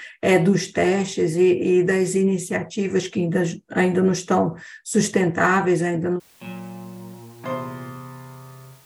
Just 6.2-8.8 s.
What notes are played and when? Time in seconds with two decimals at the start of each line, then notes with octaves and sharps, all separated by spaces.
6.41 A#2 F#3
7.44 E2 C3 C5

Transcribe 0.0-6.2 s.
é, dos testes e, e, das iniciativas que ainda, ainda não estão sustentáveis, ainda não